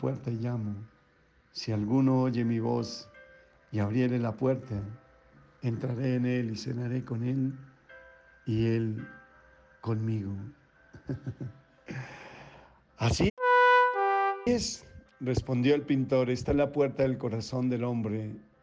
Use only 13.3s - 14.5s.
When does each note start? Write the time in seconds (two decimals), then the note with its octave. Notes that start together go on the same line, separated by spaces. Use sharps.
13.40 B4
13.96 G4